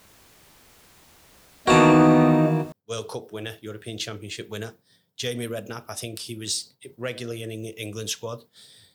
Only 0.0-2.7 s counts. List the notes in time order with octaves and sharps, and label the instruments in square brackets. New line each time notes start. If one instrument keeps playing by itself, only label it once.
[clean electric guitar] D#3 E3 A#3 [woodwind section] B3 [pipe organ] D#4 [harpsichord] F#4 A5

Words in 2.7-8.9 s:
World Cup winner, European Championship winner. Jamie Redknapp, I think he was regularly in England squad.